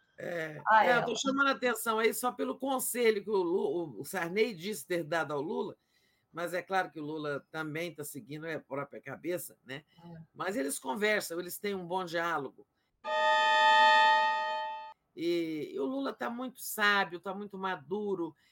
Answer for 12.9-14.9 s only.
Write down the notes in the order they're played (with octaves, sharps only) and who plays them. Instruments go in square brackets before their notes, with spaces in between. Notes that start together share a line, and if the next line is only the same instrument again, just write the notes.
[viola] D#5 A5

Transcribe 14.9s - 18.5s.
E, e o Lula está muito sábio, está muito maduro.